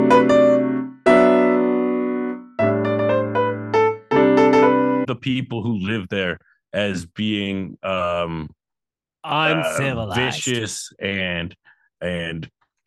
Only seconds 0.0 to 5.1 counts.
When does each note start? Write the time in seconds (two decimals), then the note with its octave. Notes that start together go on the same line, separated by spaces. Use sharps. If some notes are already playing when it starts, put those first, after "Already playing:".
Already playing: C3 F#3 A3 D4
0.10 B4
0.29 D5
1.06 F#3 B3 D4 E5
2.59 A2 G3 D4 E5
2.85 D5
2.99 D5
3.09 C5
3.35 B4
3.74 A4
4.11 C3 G3 D4 A4
4.37 A4
4.53 A4
4.62 B4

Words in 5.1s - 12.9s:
the people who live there as being um uh, uncivilized. vicious and and